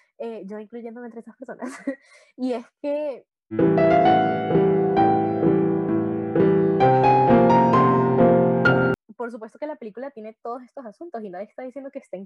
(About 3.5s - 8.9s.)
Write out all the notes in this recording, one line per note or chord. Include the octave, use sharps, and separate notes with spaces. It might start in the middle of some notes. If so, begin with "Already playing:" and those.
Already playing: A2
E3 G3
E5
F5
A2 F#5
E3 G3
A2 G5
E3 G3
A2
E3 G3
C3 G5
G#5
F3 A#3
A#5
C3 C6
F3 A#3
C3 F6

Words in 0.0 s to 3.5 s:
eh, yo incluyéndome entre esas personas. y es que